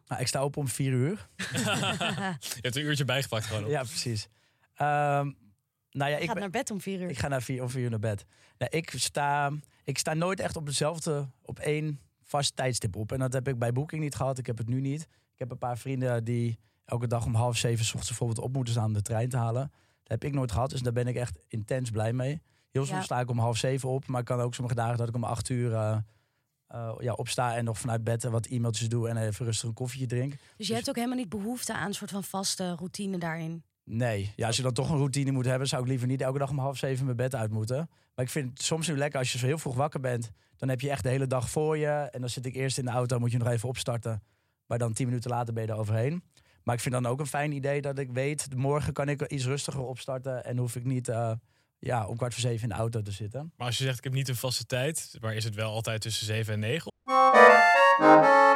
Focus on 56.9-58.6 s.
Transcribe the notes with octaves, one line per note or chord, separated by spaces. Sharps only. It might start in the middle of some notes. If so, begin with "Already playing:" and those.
C4 C#6
A3 A#3 B4 D5 D#5 F#5
F5 A5
C#5 A#5
D#3 G#3 C4 D#4
C#4 A4